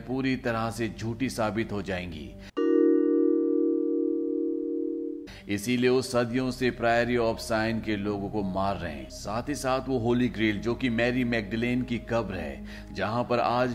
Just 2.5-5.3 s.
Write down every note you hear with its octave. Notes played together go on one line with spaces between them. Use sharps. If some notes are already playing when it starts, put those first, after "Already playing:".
D4 E4 F#4 A#4